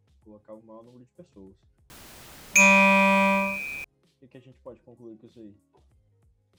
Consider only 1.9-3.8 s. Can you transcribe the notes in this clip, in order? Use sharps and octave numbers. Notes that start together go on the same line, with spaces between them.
G3 D7 D#7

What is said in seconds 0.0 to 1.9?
Colocava o maior número de pessoas.